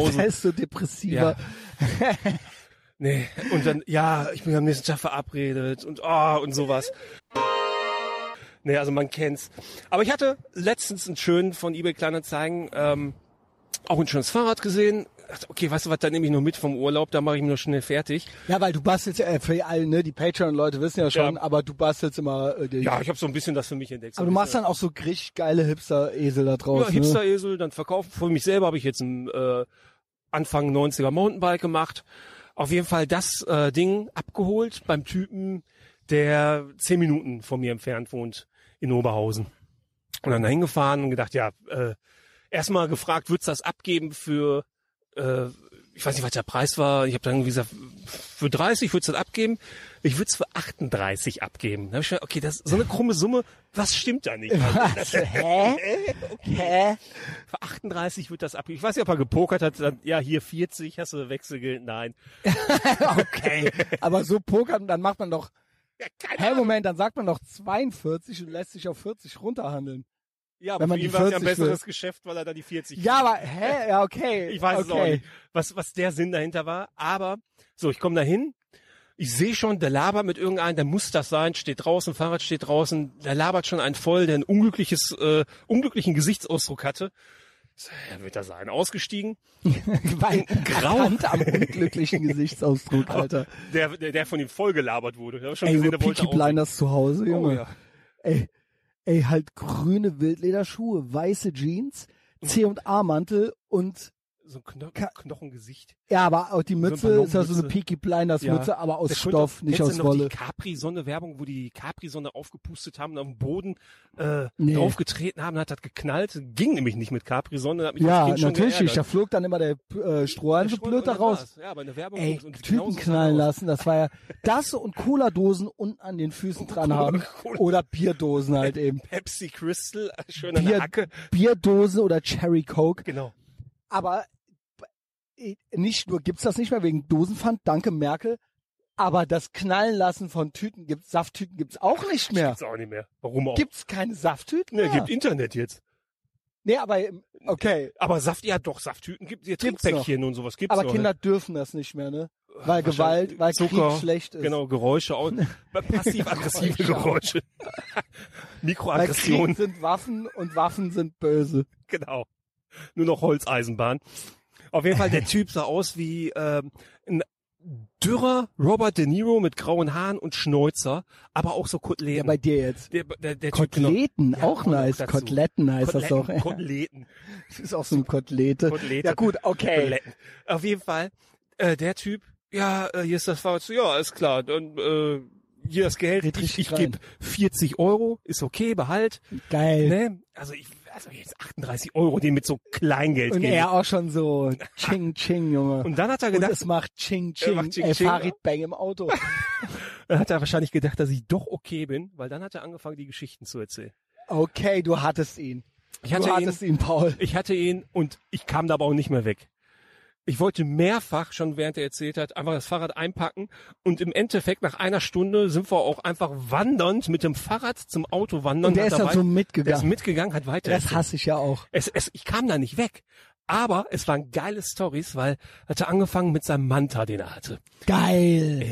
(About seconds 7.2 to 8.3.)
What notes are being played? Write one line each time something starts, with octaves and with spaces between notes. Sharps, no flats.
A#3 G#4 A#4 C5 D#5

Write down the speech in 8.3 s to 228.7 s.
Nee, also man kennt's. Aber ich hatte letztens einen schönen von eBay Kleinanzeigen, ähm, auch ein schönes Fahrrad gesehen. Okay, weißt du was, da nehme ich noch mit vom Urlaub, da mache ich mich noch schnell fertig. Ja, weil du bastelst ja, äh, für alle, ne, die Patreon-Leute wissen ja schon, Ja. aber du bastelst immer, äh, die, Ja, ich habe so ein bisschen das für mich entdeckt. So aber du machst dann auch so richtig geile Hipster-Esel da Ja, draußen. ne? Hipster-Esel, dann verkaufen. Für mich selber habe ich jetzt ein äh, Anfang 90er Mountainbike gemacht. Auf jeden Fall das äh, Ding abgeholt beim Typen, der zehn Minuten von mir entfernt wohnt in Oberhausen. Und dann dahin gefahren und gedacht, ja, äh, erstmal gefragt, würdest du das abgeben für, äh, ich weiß nicht, was der Preis war. Ich habe dann gesagt, für 30 würdest du das abgeben. Ich würde es für 38 abgeben. Da hab ich gedacht, okay, das ist so eine krumme Summe. Was stimmt da nicht? Was? Hä? Hä? Für 38 wird das ab. Ich weiß nicht, ob er gepokert hat. Dann, ja, hier 40, hast du Wechselgeld? Nein. Okay. Aber so pokern, dann macht man doch, Ja, hä, Moment, dann sagt man doch 42 und lässt sich auf 40 runterhandeln. Ja, aber wenn man für ihn war es ja ein 40 besseres Geschäft, weil er da die 40 Ja, aber, hä? Ja, okay. Ich weiß okay. es auch nicht, was, was der Sinn dahinter war. Aber so, ich komme da hin. Ich sehe schon, der labert mit irgendeinem, der muss das sein, steht draußen, Fahrrad steht draußen, der labert schon einen voll, der ein unglückliches, äh, unglücklichen Gesichtsausdruck hatte. Ja, wird er sein, ausgestiegen. Weil, Grau. am unglücklichen Gesichtsausdruck, Alter. Der, der, der von ihm voll gelabert wurde. Ich schon Ey, gesehen, der wollte Peaky. Blinders zu Hause, Junge. Oh, ja. Ey, ey, halt grüne Wildlederschuhe, weiße Jeans, C&A-Mantel und So ein Kno Ka- Knochengesicht. ja, aber auch die Mütze eine ist ja so eine. Peaky Blinders Mütze, Ja. aber aus könnte Stoff, nicht aus du noch Wolle. Die Capri-Sonne-Werbung, wo die Capri-Sonne aufgepustet haben und auf dem Boden äh, Nee. draufgetreten haben, hat das geknallt. Ging nämlich nicht mit Capri-Sonne. hat mich Ja, natürlich nicht. Da flog dann immer der äh, Strohhalm so blöd da raus. das. Ja, aber in der Werbung Ey, und Typen knallen das lassen, das war ja das und Cola-Dosen unten an den Füßen dran haben oder Bierdosen halt eben. Pepsi Crystal, schön Bier, Hacke. Bierdose oder Cherry Coke. Genau. Aber nicht nur gibt's das nicht mehr wegen Dosenpfand, danke Merkel, aber das Knallen lassen von Tüten gibt's, Safttüten gibt's auch nicht mehr. Gibt's auch nicht mehr. Warum auch? Gibt's keine Safttüten ne, mehr? gibt Internet jetzt. nee, aber ähm, okay, Aber Saft, ja doch, Safttüten gibt Gibt's Trinkpäckchen und sowas gibt's aber noch, Kinder ne? dürfen das nicht mehr, ne? Weil Gewalt, weil Zucker, Krieg schlecht ist. Genau, Geräusche, auch, passiv-aggressive Geräusche. Geräusche. Weil Mikroaggression. Krieg sind Waffen und Waffen sind böse. Genau. Nur noch Holzeisenbahn. Auf jeden Fall, der Typ sah aus wie ähm, ein dürrer Robert De Niro mit grauen Haaren und Schnäuzer, aber auch so Ja, Koteletten. bei dir jetzt. der, der, der Typ, Koteletten, genau. auch noch nice. Koteletten heißt das doch. Koteletten, Koteletten. Das ist auch so eine Kotelete. Kotelete. Ja gut, okay. Koteletten. Auf jeden Fall, äh, der Typ, ja, äh, hier ist das Fahrrad. Ja, alles klar. Dann äh, hier das Geld. Red Ich, ich gebe 40 Euro, ist okay, behalt. Geil. Ne? Also ich, also jetzt 38 Euro, den mit so Kleingeld Und geben. er auch schon so Ching Ching, Junge. Und dann hat er Und gedacht, es macht Ching Ching. macht Ching Ey, Ching. Farid Bang im Auto. Dann hat er wahrscheinlich gedacht, dass ich doch okay bin, weil dann hat er angefangen, die Geschichten zu erzählen. Okay, du hattest ihn. Ich hatte du ihn, hattest ihn, Paul. ich hatte ihn und ich kam da aber auch nicht mehr weg. Ich wollte mehrfach, schon während er erzählt hat, einfach das Fahrrad einpacken und im Endeffekt nach einer Stunde sind wir auch einfach wandernd mit dem Fahrrad zum Auto wandern. Und der ist da dann so weit- Der ist mitgegangen. mitgegangen, hat weiter Das hasse ich ja auch. Es, es, ich kam da nicht weg. Aber es waren geile Stories, weil er hatte angefangen mit seinem Manta, den er hatte. Geil.